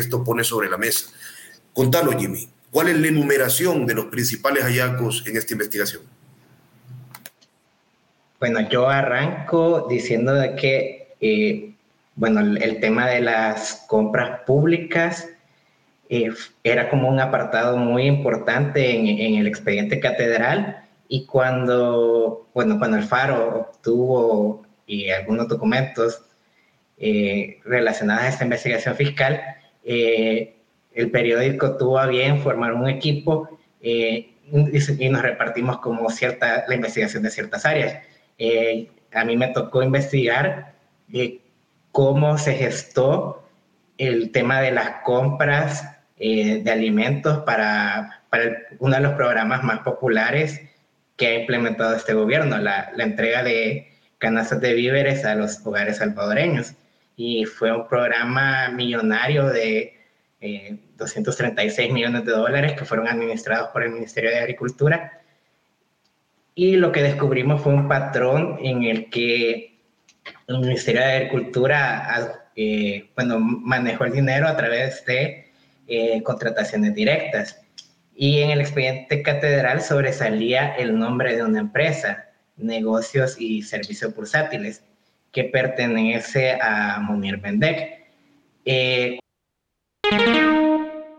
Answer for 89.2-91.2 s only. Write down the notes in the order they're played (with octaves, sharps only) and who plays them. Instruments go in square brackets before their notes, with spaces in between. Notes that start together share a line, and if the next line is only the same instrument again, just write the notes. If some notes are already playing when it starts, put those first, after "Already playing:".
[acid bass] G#4
G#3
A#4
A#3
D#4